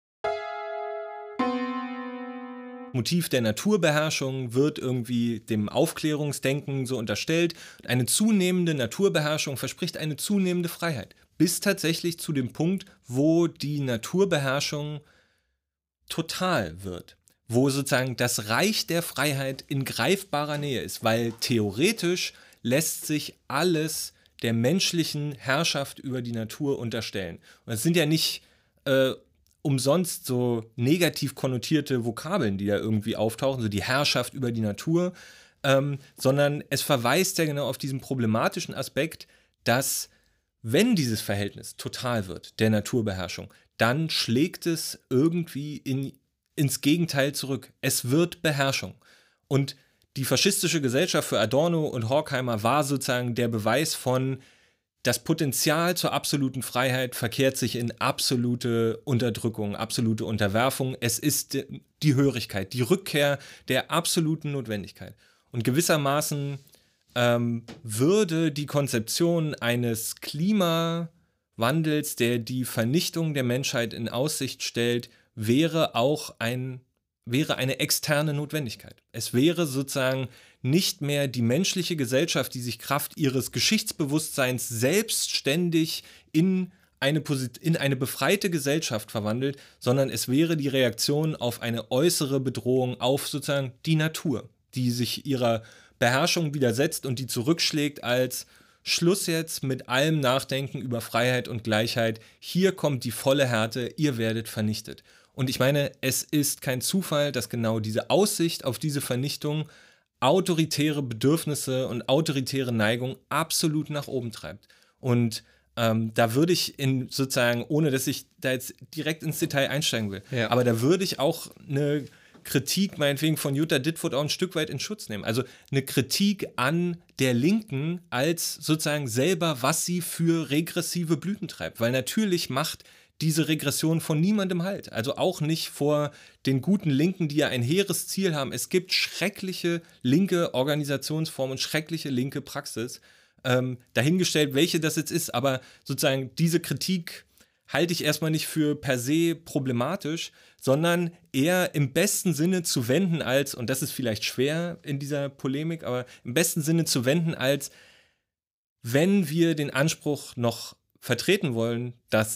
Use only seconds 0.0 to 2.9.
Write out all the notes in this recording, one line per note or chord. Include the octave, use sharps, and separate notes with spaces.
G#4 E5 F5
B3 C4 C6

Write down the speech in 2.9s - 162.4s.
Motiv der Naturbeherrschung wird irgendwie dem Aufklärungsdenken so unterstellt. Eine zunehmende Naturbeherrschung verspricht eine zunehmende Freiheit. Bis tatsächlich zu dem Punkt, wo die Naturbeherrschung total wird. Wo sozusagen das Reich der Freiheit in greifbarer Nähe ist, weil theoretisch lässt sich alles der menschlichen Herrschaft über die Natur unterstellen. Und es sind ja nicht äh, umsonst so negativ konnotierte Vokabeln, die da irgendwie auftauchen, so die Herrschaft über die Natur, ähm, sondern es verweist ja genau auf diesen problematischen Aspekt, dass wenn dieses Verhältnis total wird, der Naturbeherrschung, dann schlägt es irgendwie in, ins Gegenteil zurück. Es wird Beherrschung. Und die faschistische Gesellschaft für Adorno und Horkheimer war sozusagen der Beweis von, das Potenzial zur absoluten Freiheit verkehrt sich in absolute Unterdrückung, absolute Unterwerfung. Es ist die Hörigkeit, die Rückkehr der absoluten Notwendigkeit. Und gewissermaßen ähm, würde die Konzeption eines Klimawandels, der die Vernichtung der Menschheit in Aussicht stellt, wäre auch ein wäre eine externe Notwendigkeit. Es wäre sozusagen nicht mehr die menschliche Gesellschaft, die sich Kraft ihres Geschichtsbewusstseins selbstständig in eine, in eine befreite Gesellschaft verwandelt, sondern es wäre die Reaktion auf eine äußere Bedrohung, auf sozusagen die Natur, die sich ihrer Beherrschung widersetzt und die zurückschlägt als Schluss jetzt mit allem Nachdenken über Freiheit und Gleichheit. Hier kommt die volle Härte, ihr werdet vernichtet. Und ich meine, es ist kein Zufall, dass genau diese Aussicht auf diese Vernichtung autoritäre Bedürfnisse und autoritäre Neigung absolut nach oben treibt. Und ähm, da würde ich in sozusagen, ohne dass ich da jetzt direkt ins Detail einsteigen will, ja. aber da würde ich auch eine Kritik meinetwegen von Jutta Ditford auch ein Stück weit in Schutz nehmen. Also eine Kritik an der Linken als sozusagen selber, was sie für regressive Blüten treibt. Weil natürlich macht diese Regression von niemandem halt. Also auch nicht vor den guten Linken, die ja ein hehres Ziel haben. Es gibt schreckliche linke Organisationsformen, schreckliche linke Praxis. Ähm, dahingestellt, welche das jetzt ist, aber sozusagen diese Kritik halte ich erstmal nicht für per se problematisch, sondern eher im besten Sinne zu wenden als, und das ist vielleicht schwer in dieser Polemik, aber im besten Sinne zu wenden als, wenn wir den Anspruch noch vertreten wollen, dass